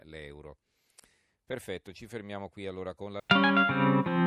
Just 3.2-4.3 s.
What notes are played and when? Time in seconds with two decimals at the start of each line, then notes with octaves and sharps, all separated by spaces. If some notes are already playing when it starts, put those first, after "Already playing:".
3.31 G3 C#4 F5
3.44 G#5
3.57 F5
3.69 C#3 G3 C4
4.06 F3 C4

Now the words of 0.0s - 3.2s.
l'euro. Perfetto, ci fermiamo qui allora con la